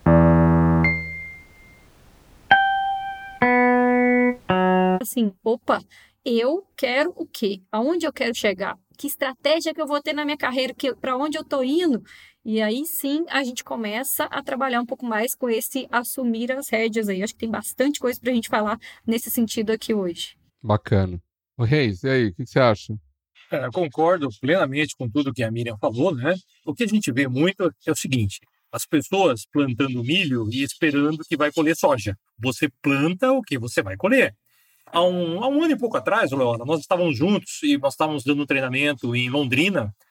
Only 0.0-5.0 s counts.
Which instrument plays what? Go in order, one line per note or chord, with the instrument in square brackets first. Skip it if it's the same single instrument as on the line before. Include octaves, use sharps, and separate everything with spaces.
[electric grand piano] E2 D5
C7
[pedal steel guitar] G5
B3
F#3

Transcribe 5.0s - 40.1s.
assim: opa, eu quero o quê? Aonde eu quero chegar? Que estratégia que eu vou ter na minha carreira? Para onde eu estou indo? E aí sim a gente começa a trabalhar um pouco mais com esse assumir as rédeas aí. Acho que tem bastante coisa para a gente falar nesse sentido aqui hoje. Bacana. O Reis, e aí, o que você acha? É, concordo plenamente com tudo que a Miriam falou, né? O que a gente vê muito é o seguinte: as pessoas plantando milho e esperando que vai colher soja. Você planta o que você vai colher. Há um, há um ano e pouco atrás, Leona, nós estávamos juntos e nós estávamos dando um treinamento em Londrina